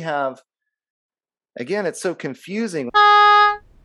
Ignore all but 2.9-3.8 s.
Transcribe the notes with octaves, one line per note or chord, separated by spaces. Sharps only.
G#4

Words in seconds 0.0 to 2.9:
have again it's so confusing